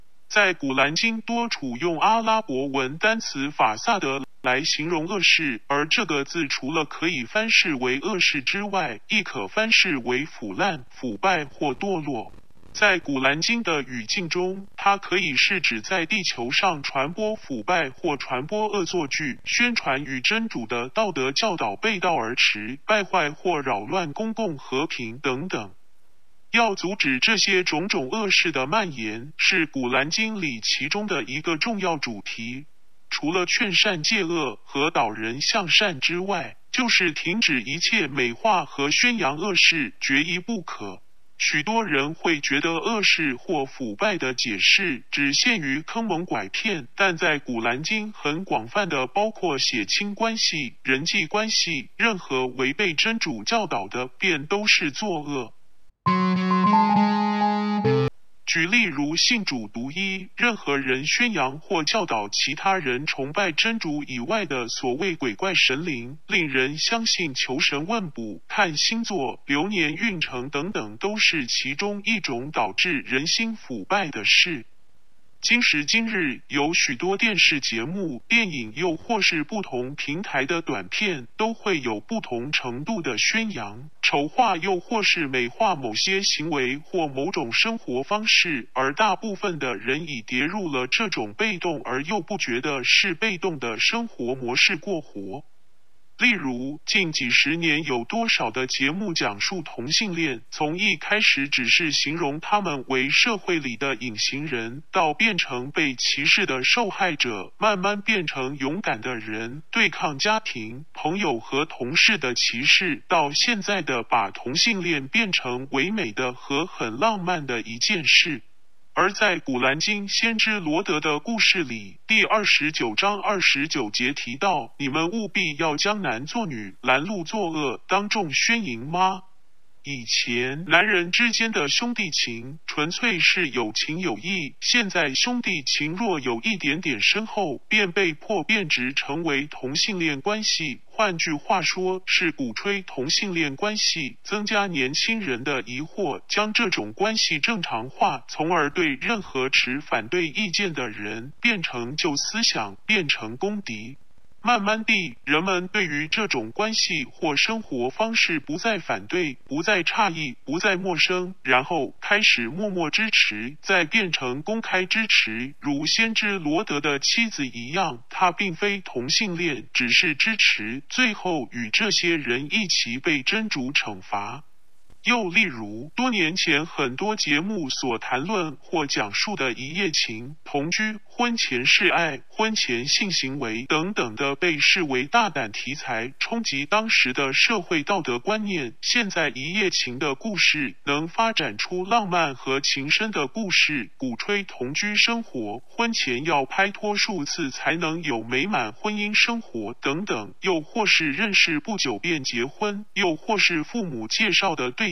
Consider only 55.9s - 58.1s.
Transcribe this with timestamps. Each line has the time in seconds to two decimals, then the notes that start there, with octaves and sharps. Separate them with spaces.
56.06 F#3 C6
56.36 F#3
56.51 C6
56.64 G#3 C6
56.73 A5
56.89 G#5
56.96 G#3 A5
57.41 G#5
57.84 C3 A4